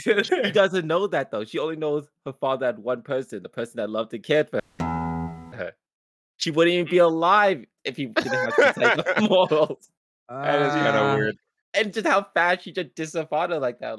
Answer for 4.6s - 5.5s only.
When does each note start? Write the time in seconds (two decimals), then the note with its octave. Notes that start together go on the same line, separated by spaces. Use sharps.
4.80 E2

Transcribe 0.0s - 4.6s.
She doesn't know that though. She only knows her father had one person, the person that loved and cared for